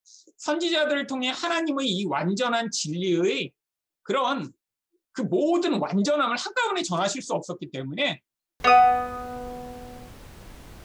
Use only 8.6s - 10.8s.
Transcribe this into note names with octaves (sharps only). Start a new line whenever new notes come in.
B3 D#6